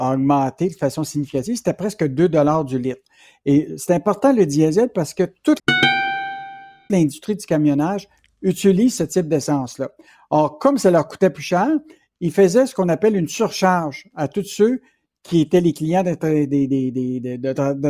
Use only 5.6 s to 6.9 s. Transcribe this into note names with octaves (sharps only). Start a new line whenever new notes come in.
F#5
G5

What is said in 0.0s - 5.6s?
a augmenté de façon significative. C'était presque 2 dollars du litre. Et c'est important le diesel parce que toute